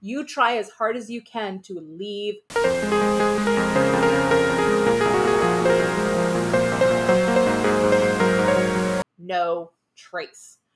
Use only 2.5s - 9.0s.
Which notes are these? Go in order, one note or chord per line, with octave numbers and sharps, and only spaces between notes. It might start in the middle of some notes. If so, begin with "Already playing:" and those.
A#4
F2 C5
G#3
G#4
G#3
G#3 G#4
G#3
A#4
F2
C#3 C5
F2
A#4
C#3
F2 A#4
F2
G#4
G#3
A#2 A#4
C2 G#4
F#4
A#2 G#4
F3 G#4
A#2 C5
A#4
C2
G#3
F3
A#2
A#2 C5
C2
C5
A#2
F#3 C5
A#3
C5
G#2
G#2 G#4
G#2
C5
G#2
F#3 A#4
G#2
C#5
F#3
F#3